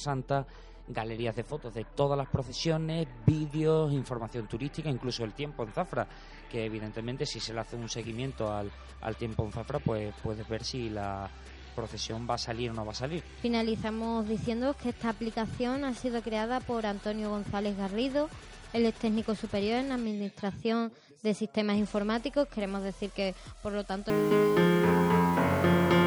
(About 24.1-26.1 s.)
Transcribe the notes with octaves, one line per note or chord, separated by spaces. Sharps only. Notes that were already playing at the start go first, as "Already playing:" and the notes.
Already playing: D#3 G#3
G#3
F3
F2
F2
F#1
F3
F3